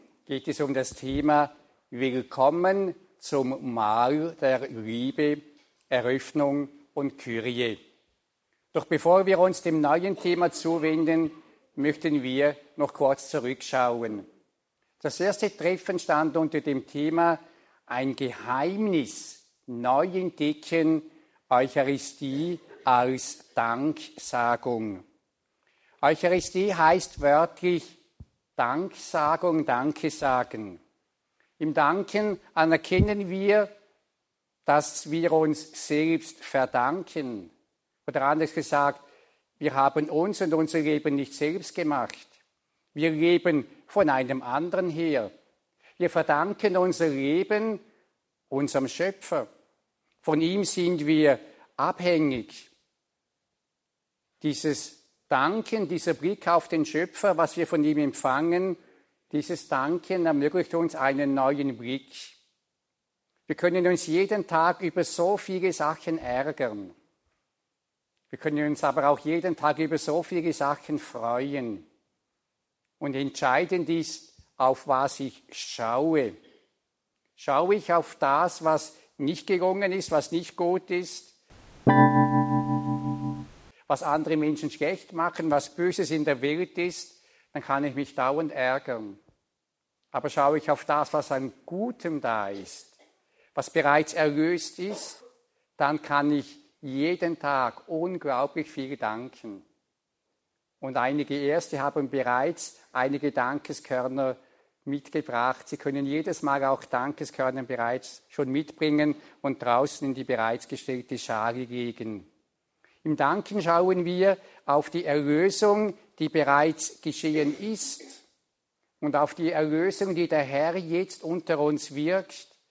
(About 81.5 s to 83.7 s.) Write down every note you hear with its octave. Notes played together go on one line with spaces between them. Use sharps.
C3 A3 D4 G5 B5 A6